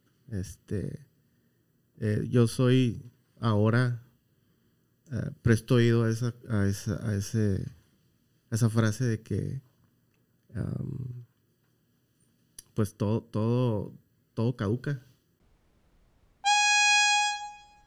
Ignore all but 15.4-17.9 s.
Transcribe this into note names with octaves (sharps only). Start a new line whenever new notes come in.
G#5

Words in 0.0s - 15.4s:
Este, eh, yo soy ahora eh, presto oído a esa, a esa, a ese, esa frase de que pues todo, todo, todo caduca.